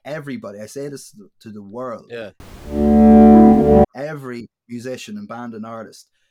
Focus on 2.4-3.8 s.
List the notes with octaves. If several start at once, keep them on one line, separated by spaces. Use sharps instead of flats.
D2 D3
G3
A3
E4
C4
D2 D3 A#3
G3